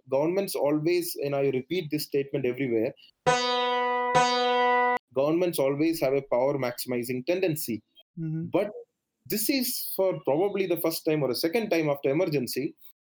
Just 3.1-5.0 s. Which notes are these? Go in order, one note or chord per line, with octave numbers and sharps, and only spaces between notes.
B3
B3